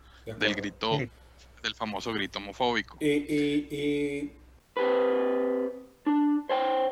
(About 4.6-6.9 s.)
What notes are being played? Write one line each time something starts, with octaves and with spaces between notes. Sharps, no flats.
C4 G4 B4
D4
C5 C#5 G5